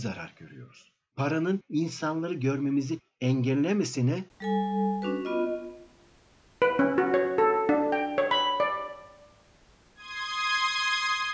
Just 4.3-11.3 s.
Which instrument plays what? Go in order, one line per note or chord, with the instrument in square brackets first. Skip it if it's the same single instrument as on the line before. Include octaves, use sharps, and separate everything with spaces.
[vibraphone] G3 A4 G#5
C#4 D4 F#4 B4
B3 F4 D#5
[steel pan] B4
C#4
F#4
C#5
A4
D4
G5
C#5
B5
D5
[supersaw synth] C6 D#6 G#6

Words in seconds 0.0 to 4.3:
zarar görüyoruz. Paranın insanları görmemizi engellemesine